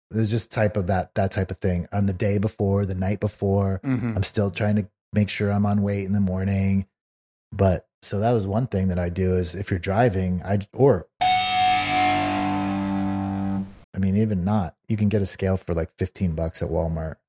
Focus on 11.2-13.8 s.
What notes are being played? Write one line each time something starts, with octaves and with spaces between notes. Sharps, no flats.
G2 F#5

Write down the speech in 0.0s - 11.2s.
There's just type of that that type of thing on the day before, the night before. Mm-hmm. I'm still trying to make sure I'm on weight in the morning. But so that was one thing that I do is if you're driving, I or